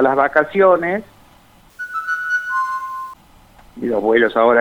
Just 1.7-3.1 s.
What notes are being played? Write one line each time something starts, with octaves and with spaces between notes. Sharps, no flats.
F#6
E6
F#6
F#6
C6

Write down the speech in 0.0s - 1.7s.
las vacaciones,